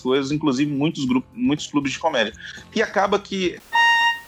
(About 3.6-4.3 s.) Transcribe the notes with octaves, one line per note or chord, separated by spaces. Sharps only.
A#5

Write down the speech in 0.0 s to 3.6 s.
coisas, inclusive muitos grupos, muitos clubes de comédia. E acaba que